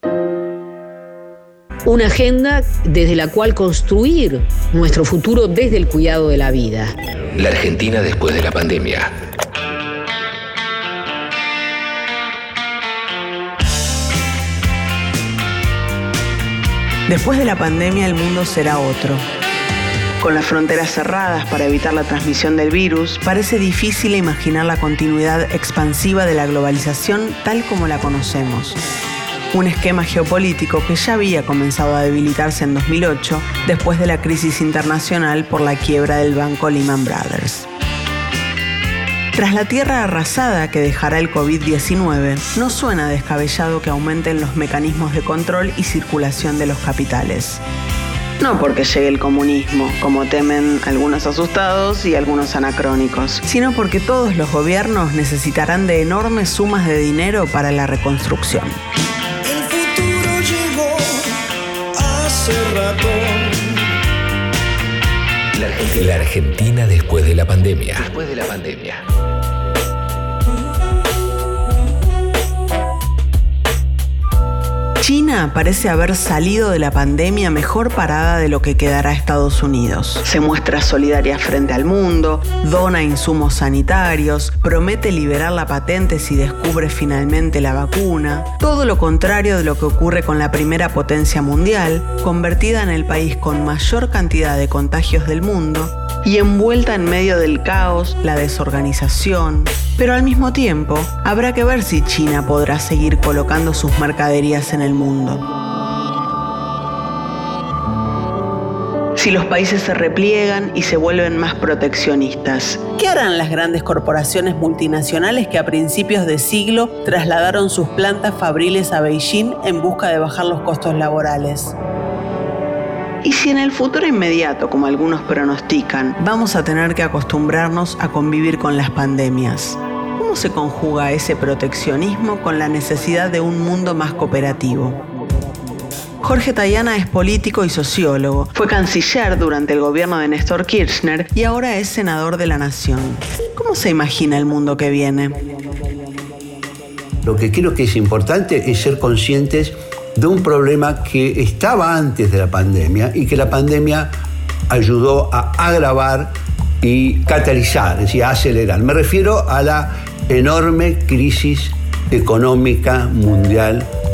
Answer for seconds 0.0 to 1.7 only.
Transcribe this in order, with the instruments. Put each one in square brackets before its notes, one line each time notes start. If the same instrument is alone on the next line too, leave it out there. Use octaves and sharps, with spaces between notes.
[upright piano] F3 C4 D#5